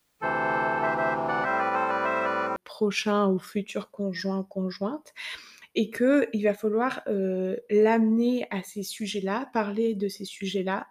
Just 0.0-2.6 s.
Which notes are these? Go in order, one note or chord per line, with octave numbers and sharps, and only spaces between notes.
D2 C3 E3 A4 C5
C5 E5
C5 E5
D5 F#5
A2 G3 C4 C5 E5
B4 D5
A4 C5
B4 D5
C5 E5
B4 D5